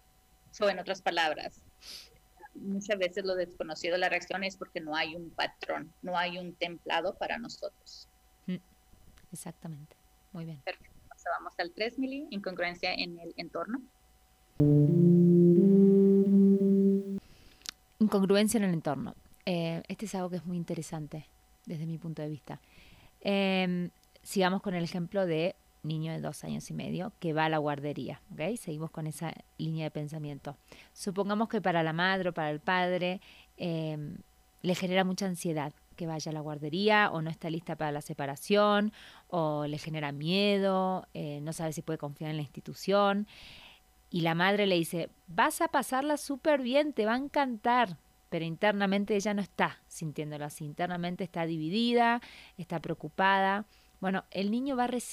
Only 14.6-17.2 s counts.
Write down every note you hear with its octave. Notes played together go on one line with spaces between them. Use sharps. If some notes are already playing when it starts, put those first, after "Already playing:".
Already playing: D3
F3
G3
G3
G3